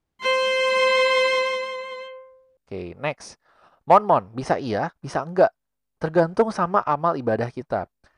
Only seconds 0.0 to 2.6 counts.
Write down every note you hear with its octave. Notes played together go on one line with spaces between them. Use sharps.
C5 C6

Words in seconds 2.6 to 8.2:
Oke, next. Mon Mon, bisa iya, bisa enggak. Tergantung sama amal ibadah kita.